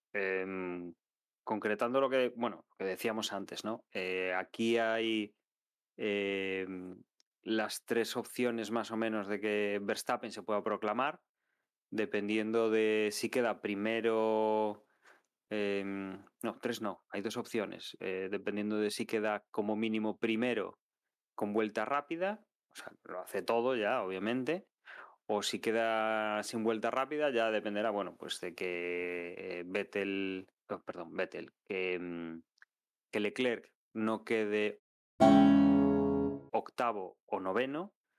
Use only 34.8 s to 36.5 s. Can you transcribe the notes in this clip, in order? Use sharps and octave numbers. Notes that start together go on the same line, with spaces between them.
E2 C#3 G#3 C#4 E5 G5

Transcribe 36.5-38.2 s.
octavo o noveno